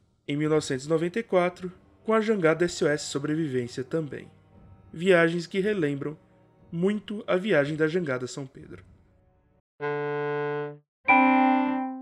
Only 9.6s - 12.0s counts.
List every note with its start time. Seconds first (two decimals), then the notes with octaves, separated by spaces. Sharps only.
9.81 D3
11.08 C4 D4 G5 B5 D7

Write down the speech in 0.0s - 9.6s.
Em 1994, com a jangada SOS Sobrevivência também. Viagens que relembram muito a viagem da jangada São Pedro.